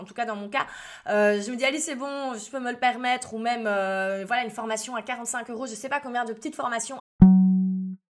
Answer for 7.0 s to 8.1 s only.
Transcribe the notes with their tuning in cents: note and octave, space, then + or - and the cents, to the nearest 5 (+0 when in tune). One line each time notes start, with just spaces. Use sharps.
F#3 +25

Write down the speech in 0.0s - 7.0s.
tout cas dans mon cas je me dis allez c'est bon je peux me le permettre. Ou même voilà une formation à 45 euros, je sais pas combien de petites formations